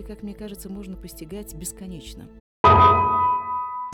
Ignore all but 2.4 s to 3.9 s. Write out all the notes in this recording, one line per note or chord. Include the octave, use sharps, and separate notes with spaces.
B5 D#6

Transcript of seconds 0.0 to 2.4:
как мне кажется, можно постигать бесконечно.